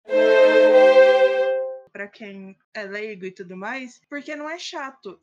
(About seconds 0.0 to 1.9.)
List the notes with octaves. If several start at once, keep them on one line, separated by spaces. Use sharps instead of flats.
A3 D#4 A4 C5
G4 C5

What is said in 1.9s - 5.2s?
para quem é leigo e tudo mais, porque não é chato.